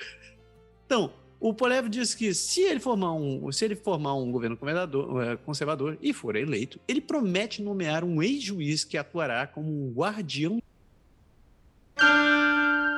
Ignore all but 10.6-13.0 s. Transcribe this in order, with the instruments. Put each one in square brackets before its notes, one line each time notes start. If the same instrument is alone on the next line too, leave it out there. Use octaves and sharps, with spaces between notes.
[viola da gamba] D4 [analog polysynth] F6 G6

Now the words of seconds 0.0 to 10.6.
então, o Polev diz que se ele formar um, se ele formar um governo é, conservador e for eleito, ele promete nomear um ex-juiz que atuará como um guardião